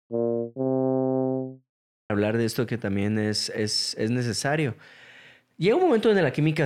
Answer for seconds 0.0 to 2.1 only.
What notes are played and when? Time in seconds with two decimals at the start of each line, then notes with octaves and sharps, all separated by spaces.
0.12 A#2
0.57 C3